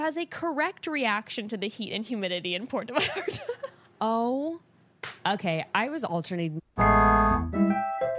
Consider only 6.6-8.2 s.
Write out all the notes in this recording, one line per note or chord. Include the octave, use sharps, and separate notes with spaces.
A1 G#3 A3 B3 G#4 C7
E2
G3 G#3 E4 E5
G5
C5 E5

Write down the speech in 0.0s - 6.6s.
has a correct reaction to the heat and humidity in Puerto Vallarta. Oh, okay. I was alternating